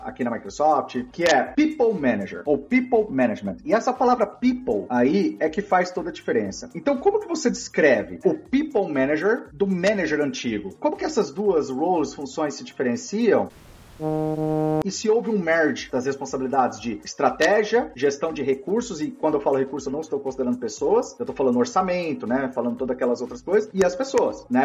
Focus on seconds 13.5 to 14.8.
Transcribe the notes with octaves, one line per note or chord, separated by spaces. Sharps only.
D#3
D#3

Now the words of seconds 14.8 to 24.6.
E se houve um merge das responsabilidades de estratégia, gestão de recursos, e quando eu falo recurso, eu não estou considerando pessoas, eu estou falando orçamento, né? Falando todas aquelas outras coisas, e as pessoas, né?